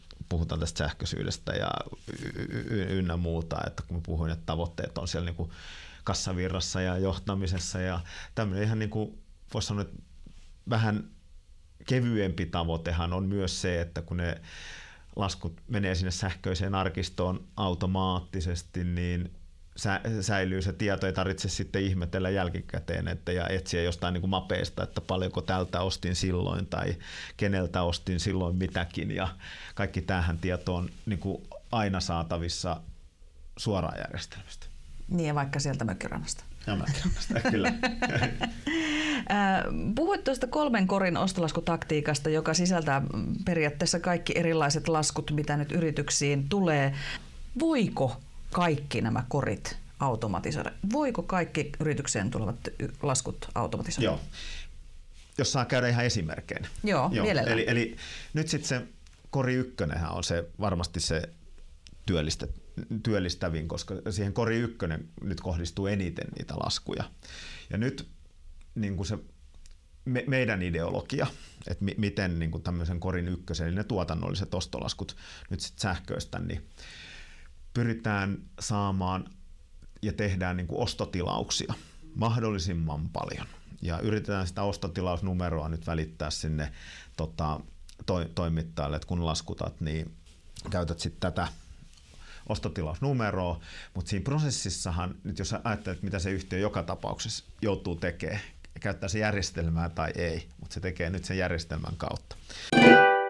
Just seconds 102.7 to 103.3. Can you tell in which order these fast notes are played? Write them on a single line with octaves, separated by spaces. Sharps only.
G5 D5 B4 G4